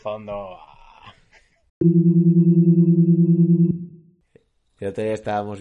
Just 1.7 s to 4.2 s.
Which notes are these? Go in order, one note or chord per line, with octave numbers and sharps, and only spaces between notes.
E3 F3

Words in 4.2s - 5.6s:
El otro día estábamos